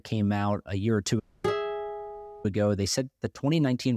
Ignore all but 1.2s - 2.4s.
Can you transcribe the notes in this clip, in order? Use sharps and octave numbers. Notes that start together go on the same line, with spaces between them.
G#4 E5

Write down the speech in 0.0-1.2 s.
came out a year or two